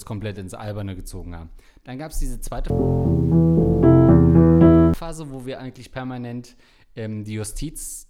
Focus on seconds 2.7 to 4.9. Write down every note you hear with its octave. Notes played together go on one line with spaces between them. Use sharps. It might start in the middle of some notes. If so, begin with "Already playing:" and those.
Already playing: F1
C3
E2
E3
F1
C3 E4
E2
E3
E2 E4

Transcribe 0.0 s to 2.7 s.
komplett ins Alberne gezogen haben. Dann gab es diese zweite